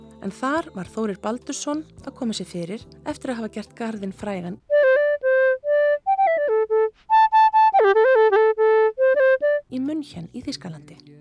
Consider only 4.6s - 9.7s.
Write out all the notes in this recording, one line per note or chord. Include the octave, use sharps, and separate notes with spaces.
D5
C5
D5
C5
D5
G5
G5
E5
D5
A4
A4
A5
A5
A5
G5
A4
G4
A4
C5
A4
G4
A4
A4
C5
D5
C5
D5